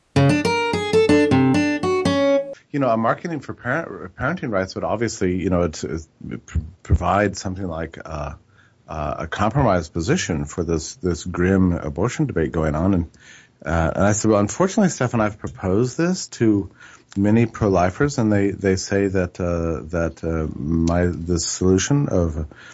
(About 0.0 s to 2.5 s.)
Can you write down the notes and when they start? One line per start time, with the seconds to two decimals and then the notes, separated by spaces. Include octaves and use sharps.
0.16 C#3
0.29 D4
0.45 A#4
0.73 G#4
0.93 A4
1.09 D4
1.31 C3
1.54 D4
1.83 F#4
2.05 C#4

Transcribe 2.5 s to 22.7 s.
you know, a marketing for parent, parenting rights would obviously, you know, it, it provide something like." Uh, uh, a compromised position for this this grim abortion debate going on. And uh, and I said, well, unfortunately, Stephan, I've proposed this to many pro-lifers, and they they say that uh, that uh, my the solution of